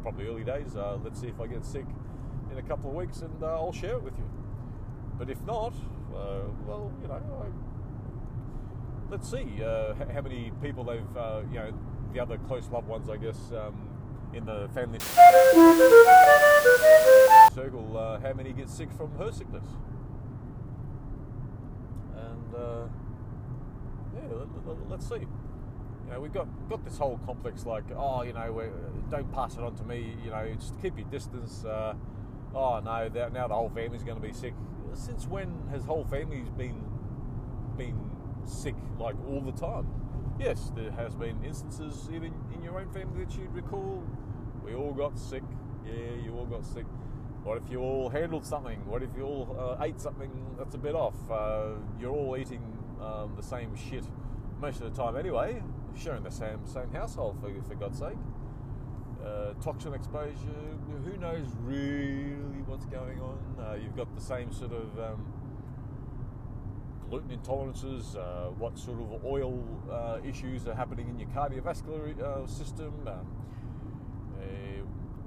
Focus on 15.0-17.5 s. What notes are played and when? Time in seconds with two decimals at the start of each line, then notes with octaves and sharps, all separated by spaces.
15.17 F5
15.32 C5
15.54 E4
15.79 C5
15.90 A#4
16.06 F#5
16.25 D5
16.40 D5
16.64 B4
16.82 D#5
17.05 C5
17.29 A5